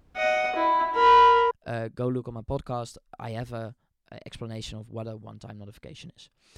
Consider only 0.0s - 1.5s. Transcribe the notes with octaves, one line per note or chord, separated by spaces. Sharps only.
D#5 F#5
E4
A#4 B5